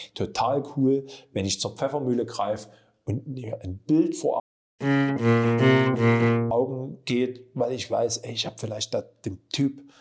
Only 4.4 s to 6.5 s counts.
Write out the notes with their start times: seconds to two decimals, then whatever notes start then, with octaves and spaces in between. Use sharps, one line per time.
4.81 C#3
5.20 A#2
5.59 C3
5.98 A#2